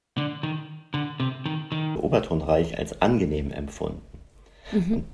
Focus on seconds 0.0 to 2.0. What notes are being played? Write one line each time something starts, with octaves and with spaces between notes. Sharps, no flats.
D3
D#3
D3
C3
D#3
D#3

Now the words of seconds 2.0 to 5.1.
obertonreich als angenehm empfunden. Mhm.